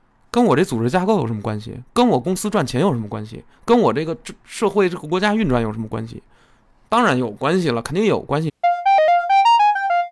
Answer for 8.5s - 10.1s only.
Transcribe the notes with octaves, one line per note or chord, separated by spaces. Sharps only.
F5
G5
D#5
F5
G5
A#5
G#5
G5
F5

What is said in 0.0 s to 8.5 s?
跟我这组织架构有什么关系？跟我公司赚钱有什么关系？跟我这个这社会这个国家运转有什么关系？当然有关系了，肯定有关系。